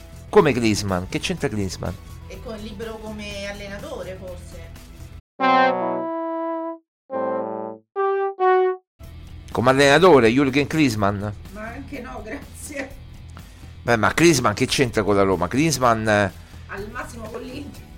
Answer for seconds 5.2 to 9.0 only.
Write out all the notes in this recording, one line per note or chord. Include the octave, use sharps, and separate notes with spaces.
B2 F#3 C4
E4
A2 G3 C4
G4
F#4